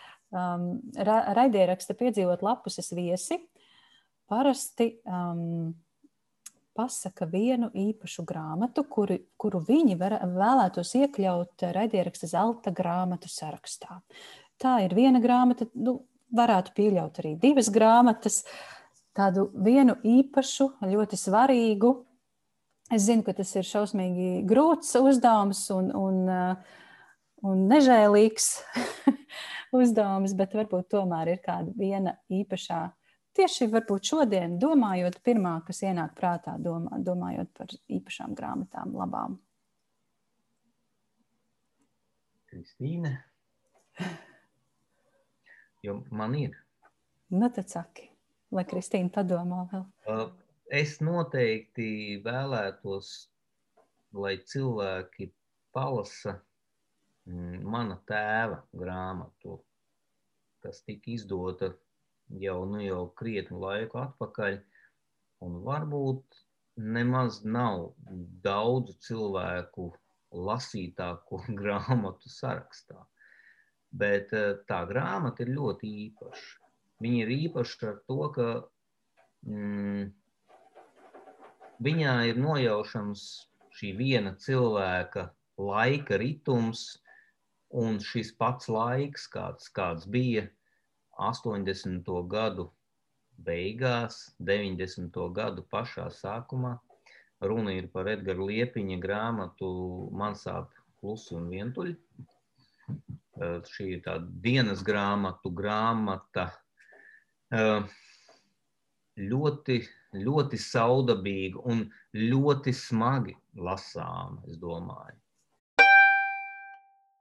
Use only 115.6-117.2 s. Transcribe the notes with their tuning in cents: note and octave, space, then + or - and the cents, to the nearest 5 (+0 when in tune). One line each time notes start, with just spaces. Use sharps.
G5 +5